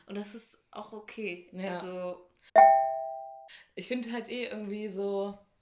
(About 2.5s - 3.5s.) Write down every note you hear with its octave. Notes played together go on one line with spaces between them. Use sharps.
E5 G5